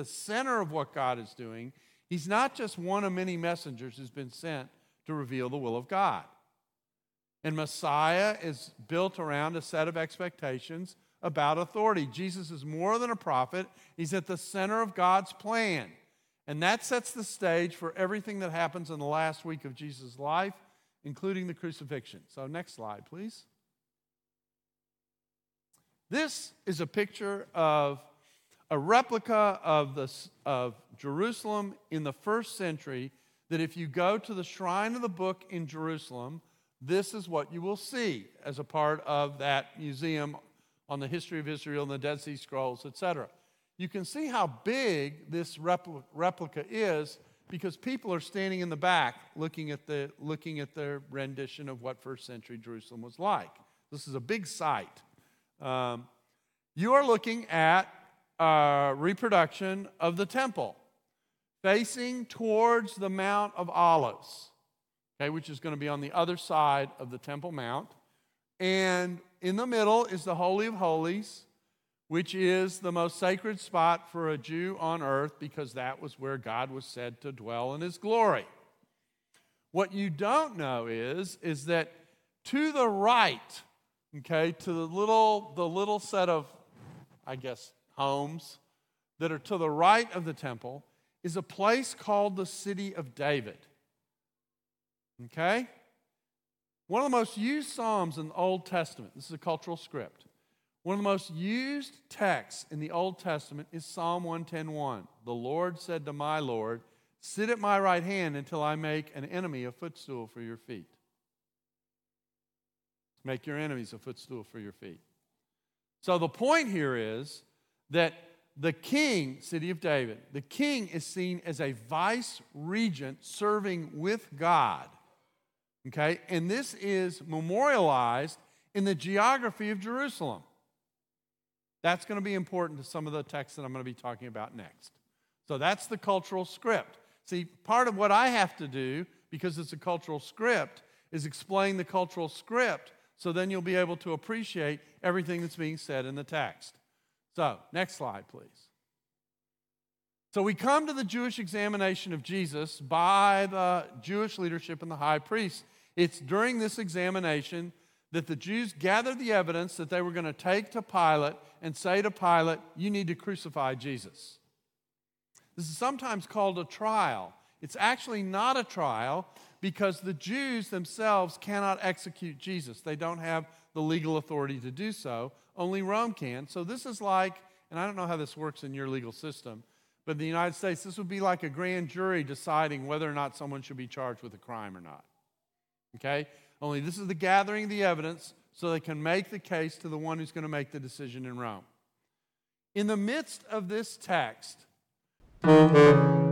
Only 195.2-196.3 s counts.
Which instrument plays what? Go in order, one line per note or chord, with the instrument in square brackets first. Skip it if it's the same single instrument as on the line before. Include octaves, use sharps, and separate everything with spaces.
[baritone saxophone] D#3 [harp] E3
[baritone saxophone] D3
[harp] C#3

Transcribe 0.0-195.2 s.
center of what God is doing. He's not just one of many messengers who's been sent to reveal the will of God. And Messiah is built around a set of expectations about authority. Jesus is more than a prophet, he's at the center of God's plan. And that sets the stage for everything that happens in the last week of Jesus' life, including the crucifixion. So, next slide, please. This is a picture of a replica of, the, of Jerusalem in the first century. That if you go to the shrine of the book in Jerusalem, this is what you will see as a part of that museum on the history of Israel and the Dead Sea Scrolls, etc. You can see how big this repl- replica is because people are standing in the back looking at the looking at the rendition of what first century Jerusalem was like. This is a big site. Um, you are looking at a reproduction of the temple facing towards the Mount of Olives okay, which is going to be on the other side of the Temple Mount. And in the middle is the Holy of Holies, which is the most sacred spot for a Jew on earth because that was where God was said to dwell in his glory. What you don't know is, is that to the right, okay, to the little, the little set of, I guess, homes that are to the right of the temple is a place called the City of David. Okay? One of the most used Psalms in the Old Testament, this is a cultural script. One of the most used texts in the Old Testament is Psalm 110:1. The Lord said to my Lord, Sit at my right hand until I make an enemy a footstool for your feet. Make your enemies a footstool for your feet. So the point here is that the king, city of David, the king is seen as a vice regent serving with God Okay? And this is memorialized in the geography of Jerusalem. That's going to be important to some of the texts that I'm going to be talking about next. So that's the cultural script. See, part of what I have to do, because it's a cultural script, is explain the cultural script so then you'll be able to appreciate everything that's being said in the text. So, next slide, please. So we come to the Jewish examination of Jesus by the Jewish leadership and the high priest. It's during this examination that the Jews gathered the evidence that they were going to take to Pilate and say to Pilate, You need to crucify Jesus. This is sometimes called a trial. It's actually not a trial because the Jews themselves cannot execute Jesus. They don't have the legal authority to do so. Only Rome can. So this is like, and I don't know how this works in your legal system, but in the United States, this would be like a grand jury deciding whether or not someone should be charged with a crime or not. Okay? Only this is the gathering of the evidence so they can make the case to the one who's going to make the decision in Rome. In the midst of this text,